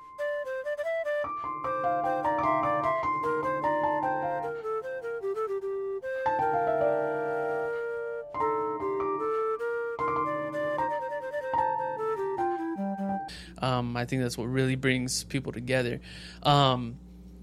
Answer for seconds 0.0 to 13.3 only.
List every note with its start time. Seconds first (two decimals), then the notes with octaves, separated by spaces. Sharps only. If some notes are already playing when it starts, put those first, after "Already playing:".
Already playing: C6
0.19 D5
0.45 C5
0.65 D5
0.78 D5
0.84 E5
1.05 D5
1.24 D6
1.44 C6
1.64 C5 D6
1.84 F5
2.04 C5 G5
2.24 D5 A#5
2.38 D6
2.43 E5 C6
2.63 D5 D6
2.83 E5 C6
3.03 C6
3.23 A#4 C6
3.43 C5 C6
3.63 D5 A#5
3.83 A5
4.03 C5 G5
4.23 F5
4.43 A#4
4.63 A4
4.83 C5
5.03 A#4
5.22 G4
5.35 A4
5.48 G4
5.62 G4
6.02 C5
6.26 A5
6.39 A#4 G5
6.53 F5
6.67 E5
6.81 D5
8.34 C6
8.40 A4 A#5
8.80 G4 C6
9.00 D6
9.19 A4
9.59 A#4
9.99 A#4 C6
10.08 D6
10.16 C6
10.26 D5
10.53 D5
10.78 C5 A#5
10.90 D5
11.00 C5
11.10 D5
11.21 C5
11.32 D5
11.42 C5
11.53 A#5
11.58 C5 A5
11.78 C5
11.98 A4
12.17 G4
12.38 F4 G5
12.58 E4
12.77 G3
12.98 G3
13.09 G5